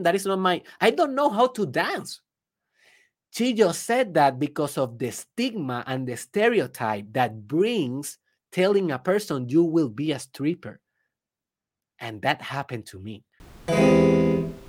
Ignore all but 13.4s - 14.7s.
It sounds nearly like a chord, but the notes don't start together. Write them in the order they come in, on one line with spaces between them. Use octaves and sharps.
E3 G#3 C3 E2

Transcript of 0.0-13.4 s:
That is not my, I don't know how to dance. She just said that because of the stigma and the stereotype that brings telling a person you will be a stripper. And that happened to me